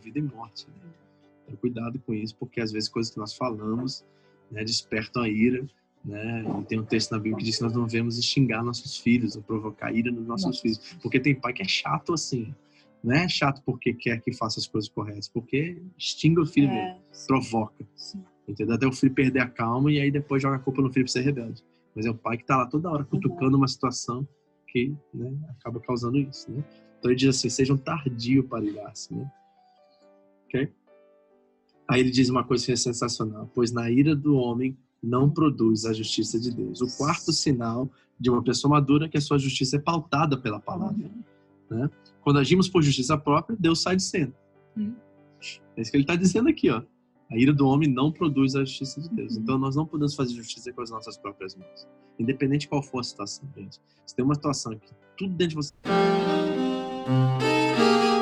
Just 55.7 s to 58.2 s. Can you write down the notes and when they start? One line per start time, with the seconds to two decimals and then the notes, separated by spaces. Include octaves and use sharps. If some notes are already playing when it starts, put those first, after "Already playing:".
55.85 F3 G3 A3
56.26 D#4
56.56 C4
57.05 C3
57.39 D#4 A4
57.75 A#3 G4 G#4